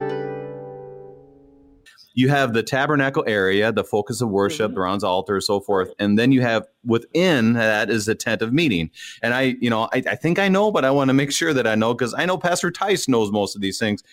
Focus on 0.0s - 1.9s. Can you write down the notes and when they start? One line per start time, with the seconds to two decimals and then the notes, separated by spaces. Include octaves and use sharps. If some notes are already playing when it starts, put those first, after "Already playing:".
Already playing: C#3 G3 D4 G4 A4
0.09 B4